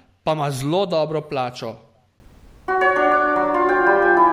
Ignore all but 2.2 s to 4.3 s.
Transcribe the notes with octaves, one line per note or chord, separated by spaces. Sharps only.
F#4
C#5
D4
D6
F#3
F4
G5
G3
G#5
E4